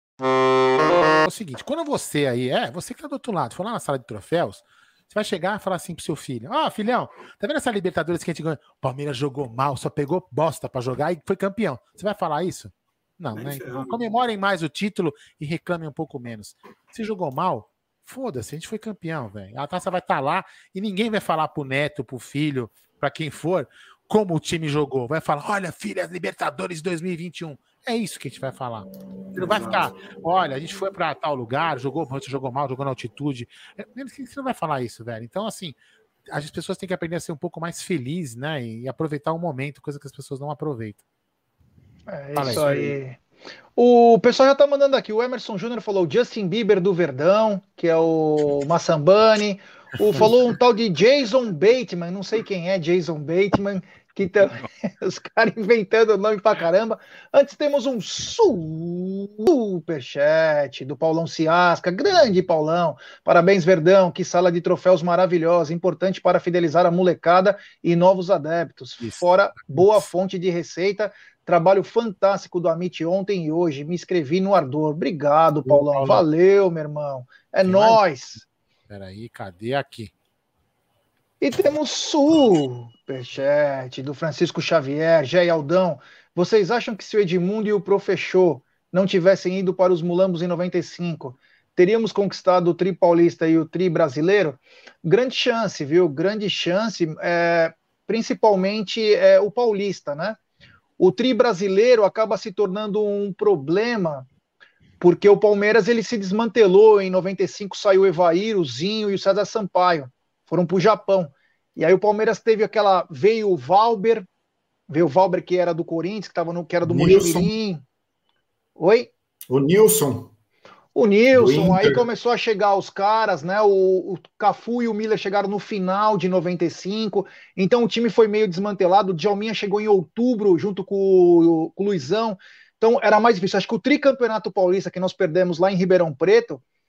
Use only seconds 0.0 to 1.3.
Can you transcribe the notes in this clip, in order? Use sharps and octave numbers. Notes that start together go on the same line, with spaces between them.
C3
D#3
F3
D#3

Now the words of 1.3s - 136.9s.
É o seguinte: quando você aí, é, você que tá do outro lado, for lá na sala de troféus, você vai chegar e falar assim pro seu filho: Ó, filhão, tá vendo essa Libertadores que a gente ganhou? Palmeiras jogou mal, só pegou bosta pra jogar e foi campeão. Você vai falar isso? Não, Nem né? Então, comemorem mais o título e reclamem um pouco menos. Se jogou mal, foda-se, a gente foi campeão, velho. A taça vai estar lá e ninguém vai falar pro neto, pro filho, pra quem for, como o time jogou. Vai falar: olha, filha, Libertadores 2021. É isso que a gente vai falar. Não vai ficar, olha, a gente foi pra tal lugar, jogou, você jogou mal, jogou na altitude. É, Você não vai falar isso, velho. Então, assim, as pessoas têm que aprender a ser um pouco mais felizes, né? E aproveitar o momento, coisa que as pessoas não aproveitam. É Fala isso aí. aí. O pessoal já tá mandando aqui. O Emerson Júnior falou Justin Bieber do Verdão, que é o Massambani. O, falou um tal de Jason Bateman, não sei quem é Jason Bateman, que tá, os caras inventando nome pra caramba. Antes temos um superchat do Paulão Ciasca, grande Paulão. Parabéns, Verdão, que sala de troféus maravilhosa, importante para fidelizar a molecada e novos adeptos. Isso. Fora boa fonte de receita. Trabalho fantástico do Amit ontem e hoje. Me inscrevi no Ardor. Obrigado, Paulão. Valeu, meu irmão. É nóis. Peraí, cadê aqui? E temos superchat do Francisco Xavier, Jé Aldão. Vocês acham que se o Edmundo e o Profechô não tivessem ido para os Mulambos em 95, teríamos conquistado o Tri Paulista e o Tri Brasileiro? Grande chance, viu? Grande chance, é, principalmente é, o Paulista, né? O Tri Brasileiro acaba se tornando um problema porque o Palmeiras ele se desmantelou em 95, saiu o Evair, o Zinho e o César Sampaio foram para o Japão. E aí o Palmeiras teve aquela. Veio o Valber, veio o Valber que era do Corinthians, que, tava no, que era do. Mojimirim. Oi? O Nilson. O Nilson, aí começou a chegar os caras, né? O, o Cafu e o Miller chegaram no final de 95, então o time foi meio desmantelado. O Djalminha chegou em outubro junto com o, com o Luizão, então era mais difícil. Acho que o tricampeonato paulista que nós perdemos lá em Ribeirão Preto